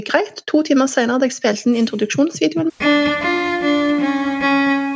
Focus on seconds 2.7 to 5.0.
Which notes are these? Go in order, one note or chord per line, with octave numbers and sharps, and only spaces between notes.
D4
F4
D4
C#4
C#4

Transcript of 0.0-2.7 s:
jeg greit. To timer senere hadde jeg spilt inn introduksjonsvideoen